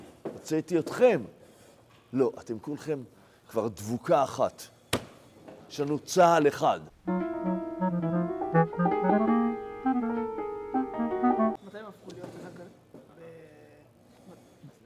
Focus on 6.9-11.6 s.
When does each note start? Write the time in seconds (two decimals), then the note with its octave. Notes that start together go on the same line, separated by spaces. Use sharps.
7.08 F#3 F4
7.20 E4
7.33 D#4
7.44 F#3 E4
7.81 F#3
7.91 F3
8.01 E3 E4
8.12 F3 F4
8.28 F#4
8.41 G4
8.54 E3 G#4
8.73 A#4
8.79 F3
8.85 G4
8.91 G#4
9.03 F#3
9.09 G#3 G4
9.19 A3
9.27 A#3 G#4
9.85 C4
9.94 B3
10.01 A#3 A4
10.09 A#4
10.17 A4
10.38 G#4
10.74 C4 G4
10.94 D#4
10.99 A#3
11.11 F#4
11.23 B3
11.30 G4
11.39 A3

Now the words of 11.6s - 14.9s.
מתי הם הפכו להיות